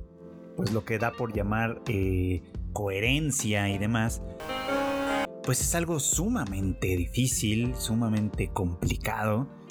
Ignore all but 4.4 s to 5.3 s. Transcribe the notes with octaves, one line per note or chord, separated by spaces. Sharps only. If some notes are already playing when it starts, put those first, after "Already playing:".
Already playing: D#3 G#3
C4
G#2 D#3 G#3 C#4
D#3 G#3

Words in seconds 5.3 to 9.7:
pues es algo sumamente difícil, sumamente complicado